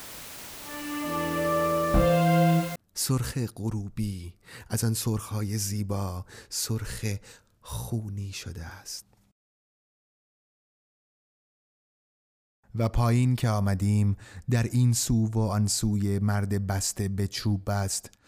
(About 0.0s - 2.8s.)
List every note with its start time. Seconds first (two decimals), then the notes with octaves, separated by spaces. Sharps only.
0.63 D4
1.04 E2 A4 D5
1.94 E3 C5 F5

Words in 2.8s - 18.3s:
سرخ غروبی از آن سرخهای زیبا سرخ خونی شده است. و پایین که آمدیم در این سو و آن سوی مرد بسته به چوب بست